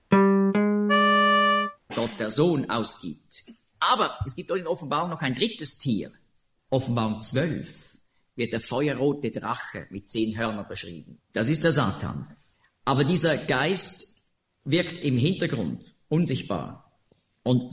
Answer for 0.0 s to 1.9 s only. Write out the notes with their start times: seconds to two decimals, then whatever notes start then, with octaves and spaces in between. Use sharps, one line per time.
0.12 G3
0.55 G#3
0.90 D5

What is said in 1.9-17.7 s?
Gott der Sohn ausgibt. Aber es gibt in Offenbarung noch ein drittes Tier. Offenbarung 12 wird der feuerrote Drache mit zehn Hörnern beschrieben. Das ist der Satan. Aber dieser Geist wirkt im Hintergrund, unsichtbar. Und